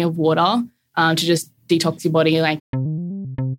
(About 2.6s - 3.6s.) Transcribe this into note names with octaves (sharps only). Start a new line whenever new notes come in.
C3
D#3
F3
G3
C3
C3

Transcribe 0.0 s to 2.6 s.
of water um, to just detox your body, like